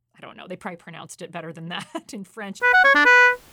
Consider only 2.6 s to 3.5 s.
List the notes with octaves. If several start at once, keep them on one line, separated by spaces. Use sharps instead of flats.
B4
F#5
C#5
D4
B4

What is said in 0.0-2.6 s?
I don't know. They probably pronounced it better than that in French.